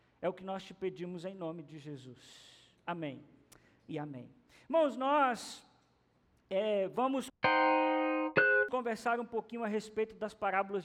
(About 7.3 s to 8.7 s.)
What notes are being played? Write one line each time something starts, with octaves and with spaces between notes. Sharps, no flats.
D#4 C5 F#5 G5
G#4 C5 F#6 G6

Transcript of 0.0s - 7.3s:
É o que nós te pedimos em nome de Jesus. Amém. e amém. Irmãos, nós é, vamos